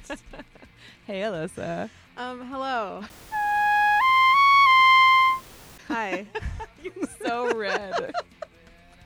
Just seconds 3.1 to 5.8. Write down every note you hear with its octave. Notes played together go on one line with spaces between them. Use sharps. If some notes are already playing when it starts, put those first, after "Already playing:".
G#5
C6
C#6
C6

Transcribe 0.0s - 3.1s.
hey, Alyssa. Um, hello.